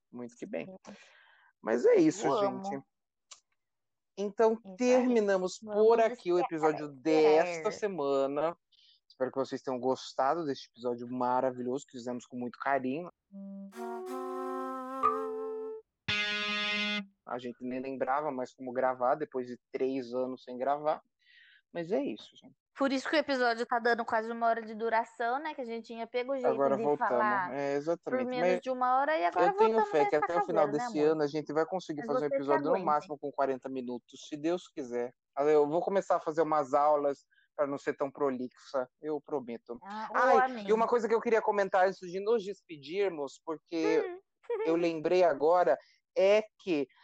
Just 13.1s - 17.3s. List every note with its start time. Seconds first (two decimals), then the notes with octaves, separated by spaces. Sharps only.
13.32 G3
13.74 A#3 F#4
14.08 C4
15.03 A4 D6 D#6
16.09 G#3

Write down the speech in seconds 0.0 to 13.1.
muito que bem. Mas é isso, Vamos. gente. Então, Isso aí. terminamos por aqui o episódio desta semana. Espero que vocês tenham gostado desse episódio maravilhoso que fizemos com muito carinho.